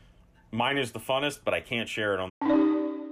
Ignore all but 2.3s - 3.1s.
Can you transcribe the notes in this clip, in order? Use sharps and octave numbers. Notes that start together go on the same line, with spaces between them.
C#4 D#4 G4 D5